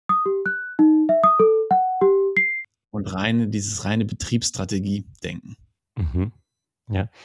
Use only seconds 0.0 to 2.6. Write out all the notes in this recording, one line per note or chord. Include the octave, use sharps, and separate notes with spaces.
D#6
G4
F#6
D#4
E5
D#6
A4
F#5
G4
C7